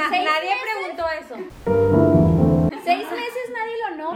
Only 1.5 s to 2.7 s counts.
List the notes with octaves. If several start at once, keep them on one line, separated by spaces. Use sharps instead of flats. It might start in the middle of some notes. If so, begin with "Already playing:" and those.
G2 A#4
D3 F3 A3 E4
E2
D3 A3 C4